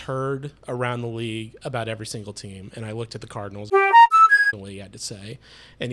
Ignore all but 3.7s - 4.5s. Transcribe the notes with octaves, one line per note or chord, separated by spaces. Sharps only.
G4
A#5
E6
G#6